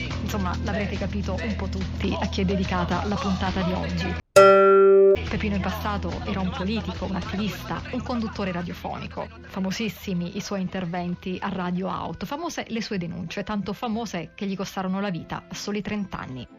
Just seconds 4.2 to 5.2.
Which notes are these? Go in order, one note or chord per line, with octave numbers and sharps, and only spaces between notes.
G3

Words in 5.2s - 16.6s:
Peppino in passato era un politico, un attivista, un conduttore radiofonico. Famosissimi i suoi interventi a Radio Out, famose le sue denunce, tanto famose che gli costarono la vita a soli 30 anni.